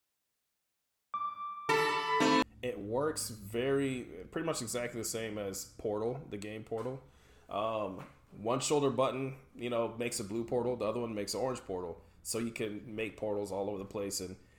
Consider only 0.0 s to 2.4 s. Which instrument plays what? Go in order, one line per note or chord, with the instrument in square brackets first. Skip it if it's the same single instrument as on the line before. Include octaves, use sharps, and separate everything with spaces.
[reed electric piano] D6
[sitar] A4 [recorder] B5
[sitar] A3 [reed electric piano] C4 D#4